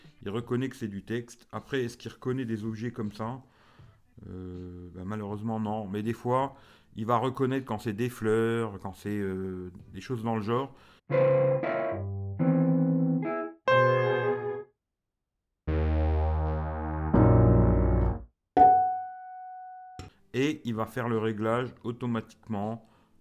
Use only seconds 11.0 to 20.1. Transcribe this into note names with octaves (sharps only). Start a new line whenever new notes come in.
C2 C#3 F4 B4 C5
E4 F4 A#4 C#5 D#5 F5
G2
D#3 E3 B3 C4
E4 G#4
B2 G#4 C5
D#2
A#1 F#2 A#2 D#4
F#5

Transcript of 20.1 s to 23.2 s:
et il va faire le réglage automatiquement